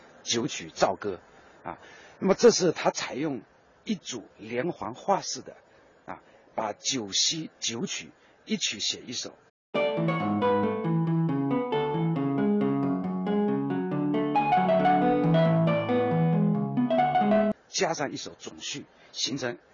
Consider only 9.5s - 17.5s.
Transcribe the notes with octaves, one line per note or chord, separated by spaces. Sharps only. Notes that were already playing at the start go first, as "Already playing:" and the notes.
A3 D5
E3
C#5
G#2
G#2 B4
A3
E3
E3
C#3
B3
D2 A4
E3
C#3
G#3
C#3
F#2
F#2
G#3
C#3
F#3
D3
A3
D2 G#5
F#3 F#5
E5
D3
F#5
B3
E3
E5
A2
A2 D5
B3
E3
G#3
C#3
B3
E5
D2 F#5
F#5
G#3
E5